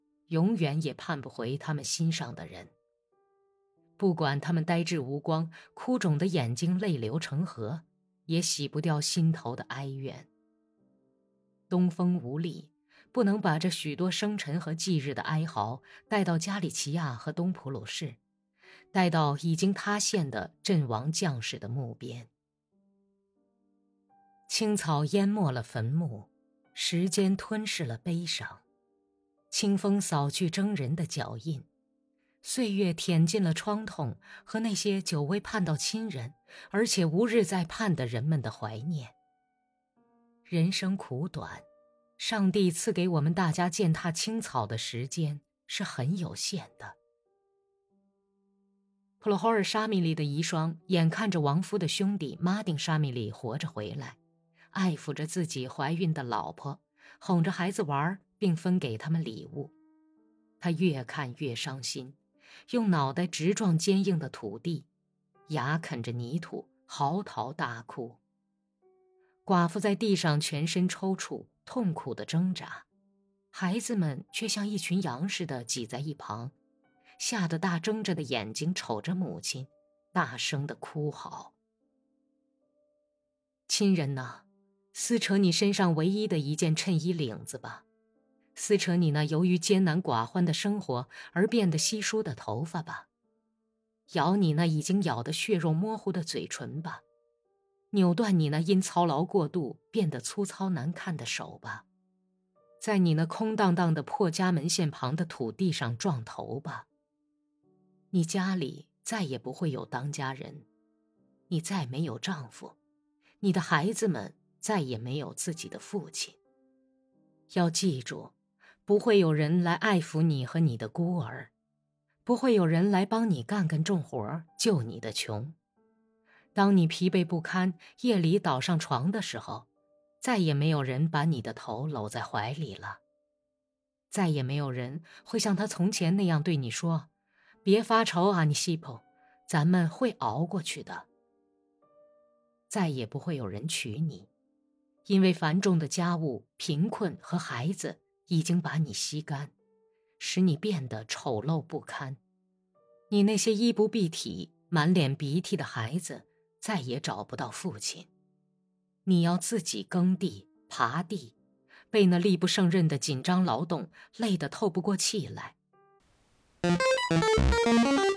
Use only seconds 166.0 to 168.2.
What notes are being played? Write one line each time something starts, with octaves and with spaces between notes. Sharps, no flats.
F3
C5
B5
E3
A4
C2
A#4
A#3
C#4
G4